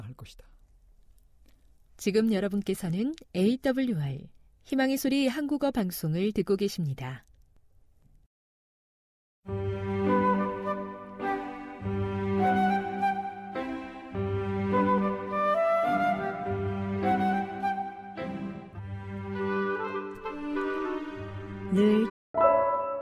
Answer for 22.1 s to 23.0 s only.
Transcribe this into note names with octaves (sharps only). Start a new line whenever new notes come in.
C#5 E5 B5 E6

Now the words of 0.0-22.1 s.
할 것이다. 지금 여러분께서는 AWR 희망의 소리 한국어 방송을 듣고 계십니다. 늘